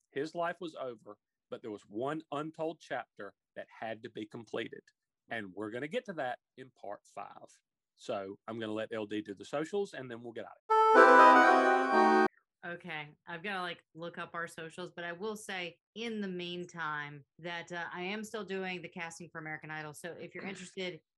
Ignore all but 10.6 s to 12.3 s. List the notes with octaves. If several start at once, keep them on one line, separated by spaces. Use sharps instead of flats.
A4
C4 E4 G4 B4
B4
D#5
F#5
C4 F#4 G5
A3 D#4 F#4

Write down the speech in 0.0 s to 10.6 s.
His life was over, but there was one untold chapter that had to be completed. And we're going to get to that in part five. So I'm going to let LD do the socials and then we'll get out of